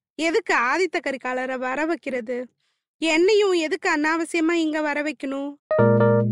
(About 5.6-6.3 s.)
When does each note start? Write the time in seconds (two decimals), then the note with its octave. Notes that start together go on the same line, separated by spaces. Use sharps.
5.71 D#5
5.79 A#2 G#3 A#4 D5
6.00 A#4 D5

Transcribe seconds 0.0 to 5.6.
எதுக்கு ஆதித்த கரிகாலரை வர வைக்கிறது? என்னையும் எதுக்கு அனாவசியமா இங்க வர வைக்கணும்?